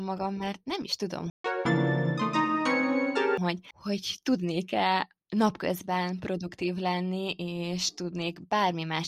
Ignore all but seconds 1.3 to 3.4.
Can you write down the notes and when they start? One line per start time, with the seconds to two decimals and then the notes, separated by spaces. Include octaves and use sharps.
1.44 F#4 A#4 C#5
1.65 C#3 E3 F3 A#3 D4 A6
2.18 A3 C6 D#6
2.33 D#4 A#5 D#6
2.65 C4 C#4 B4 C#5 C#7
3.15 G4 G#4 A#4 A5 F6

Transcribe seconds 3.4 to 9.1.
hogy, hogy tudnék-e napközben produktív lenni, és tudnék bármi más